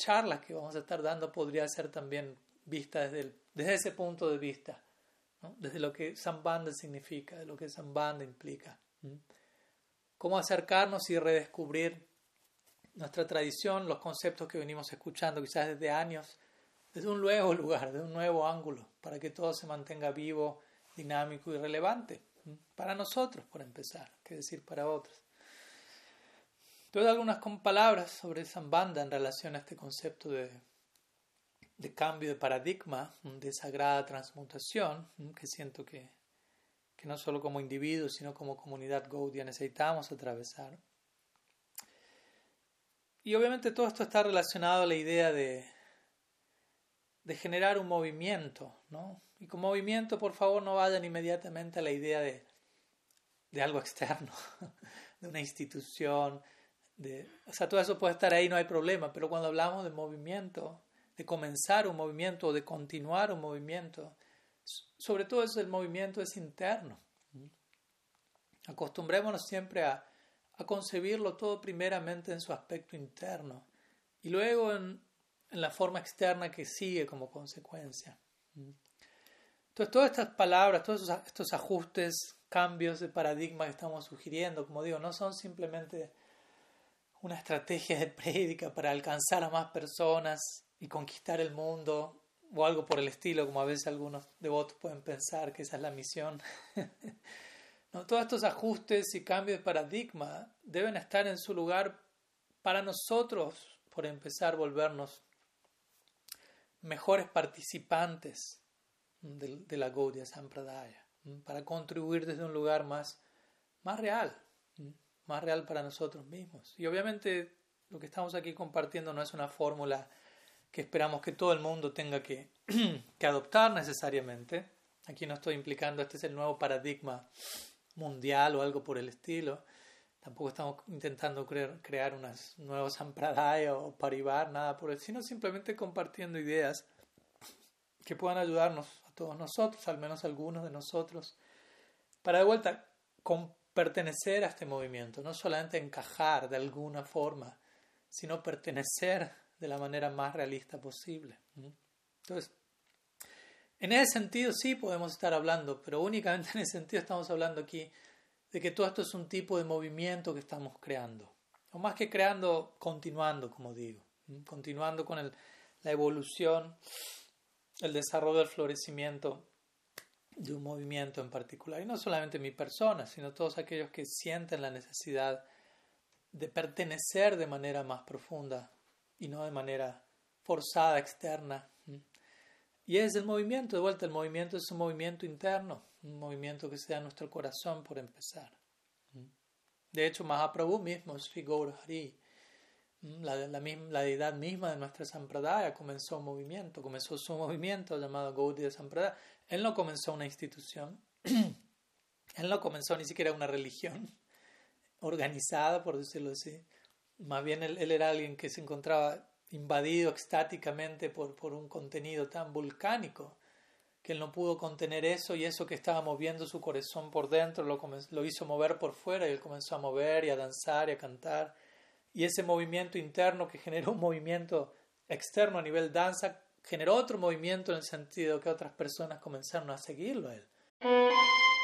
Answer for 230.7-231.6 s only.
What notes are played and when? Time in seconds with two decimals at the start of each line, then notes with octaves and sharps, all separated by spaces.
230.83 B3
231.13 C6